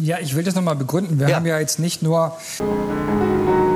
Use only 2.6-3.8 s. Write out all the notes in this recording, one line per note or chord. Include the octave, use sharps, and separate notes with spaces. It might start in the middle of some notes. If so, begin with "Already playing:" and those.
Already playing: F2 D3 G#3 G#4
F2
D3
G#2 G#4
F#4
D#3
F4
D#3 F#3 F#4